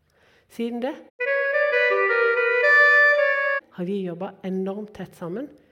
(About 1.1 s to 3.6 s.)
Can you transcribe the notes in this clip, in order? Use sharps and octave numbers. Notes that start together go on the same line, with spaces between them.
B4
C#5
D5
B4
G4
A#4
B4
D5
D5
C#5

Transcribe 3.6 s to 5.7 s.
har vi jobba enormt tett sammen.